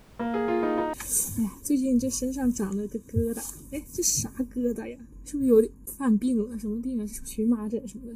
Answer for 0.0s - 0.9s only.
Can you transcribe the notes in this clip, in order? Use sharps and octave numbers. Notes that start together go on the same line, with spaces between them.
A#3
G#4
F4
D#4
D#4